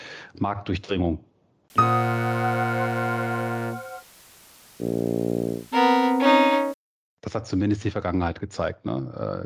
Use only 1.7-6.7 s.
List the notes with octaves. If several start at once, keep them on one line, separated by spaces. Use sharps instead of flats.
A#2 C5 F#5 D#6 F6
A#1
B3 C4 A#4
C#4 D#4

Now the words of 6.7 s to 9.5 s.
Das hat zumindest die Vergangenheit gezeigt. Ne?